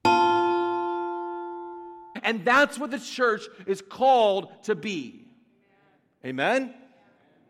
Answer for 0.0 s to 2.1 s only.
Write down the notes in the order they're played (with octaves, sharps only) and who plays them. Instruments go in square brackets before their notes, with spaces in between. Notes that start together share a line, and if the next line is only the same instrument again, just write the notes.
[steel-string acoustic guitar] F4 [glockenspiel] A5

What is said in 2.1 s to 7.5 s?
And that's what the church is called to be. Amen?